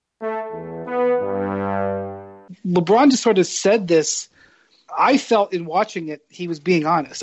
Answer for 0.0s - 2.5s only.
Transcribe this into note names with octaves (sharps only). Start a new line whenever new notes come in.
A3
E2
B3
G2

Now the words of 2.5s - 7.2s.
LeBron just sort of said this. I felt in watching it, he was being honest.